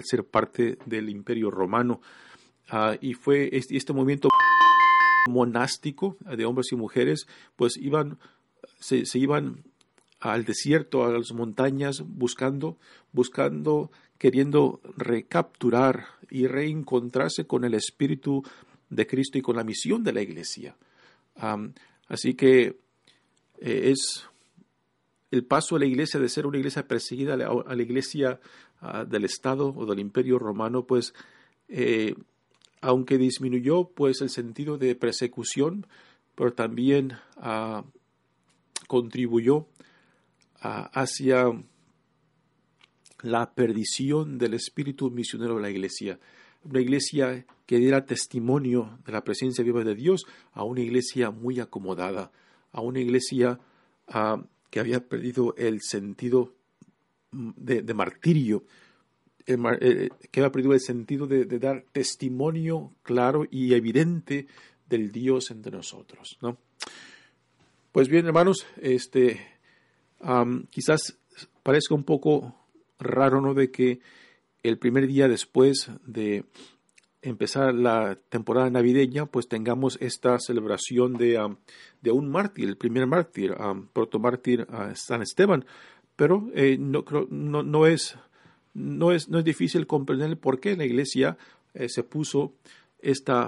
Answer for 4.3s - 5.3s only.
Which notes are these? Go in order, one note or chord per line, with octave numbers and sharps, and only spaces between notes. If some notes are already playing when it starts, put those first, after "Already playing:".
Already playing: C6
A6
C6
C7
A6